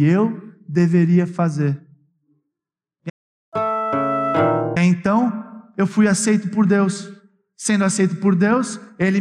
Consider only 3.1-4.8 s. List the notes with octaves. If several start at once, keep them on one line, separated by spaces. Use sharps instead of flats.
A3 A4 E5
C#3
A#2 D#3 E3